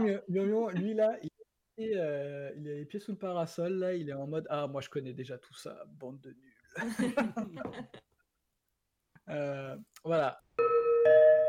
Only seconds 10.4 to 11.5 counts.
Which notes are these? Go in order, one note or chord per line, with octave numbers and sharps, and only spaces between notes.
A#4
D#5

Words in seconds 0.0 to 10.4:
là, Mion lui, là, il, est, euh, il a les pieds sous le parasol. Là, il est en mode Ah, moi, je connais déjà tout ça, bande de nuls. Euh, voilà.